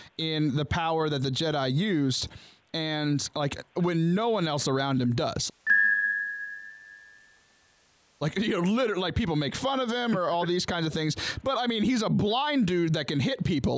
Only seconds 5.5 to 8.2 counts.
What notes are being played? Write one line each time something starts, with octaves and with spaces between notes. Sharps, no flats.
G#6 A6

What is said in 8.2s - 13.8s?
Like you know literally like people make fun of him or all these kinds of things. But i mean he's a blind dude that can hit people.